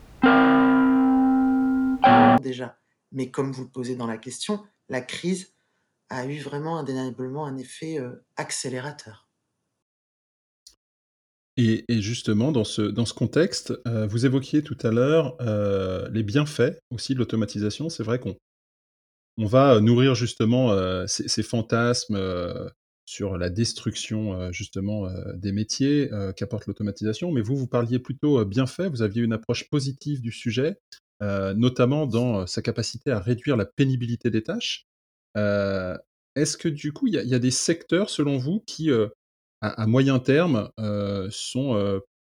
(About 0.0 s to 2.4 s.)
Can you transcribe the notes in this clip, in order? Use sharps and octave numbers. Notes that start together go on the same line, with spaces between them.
C4 A#4
A#2 B3 C#5 G5